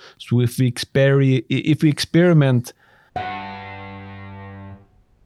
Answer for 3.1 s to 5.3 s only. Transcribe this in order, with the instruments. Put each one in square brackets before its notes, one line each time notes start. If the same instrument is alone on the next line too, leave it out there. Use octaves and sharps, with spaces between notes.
[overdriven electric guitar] G2 [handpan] F#5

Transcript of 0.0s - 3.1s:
So if we experi- if we experiment